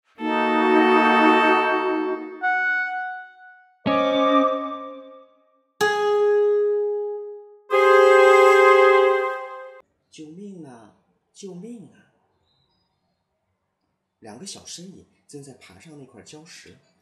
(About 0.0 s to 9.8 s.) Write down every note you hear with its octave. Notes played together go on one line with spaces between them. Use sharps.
A#3 D#4 F#4 A4
F#5
C#4 C5 D#5 D6
G#4
G4 G#4 C5